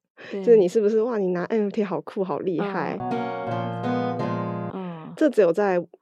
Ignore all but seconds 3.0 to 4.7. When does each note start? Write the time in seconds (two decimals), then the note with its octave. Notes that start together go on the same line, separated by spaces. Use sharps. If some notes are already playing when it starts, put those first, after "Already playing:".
Already playing: B2 F#3
3.11 A#3 C#4
3.47 A#2 F3
3.83 G#3 B3
4.19 A#2 F3 G#3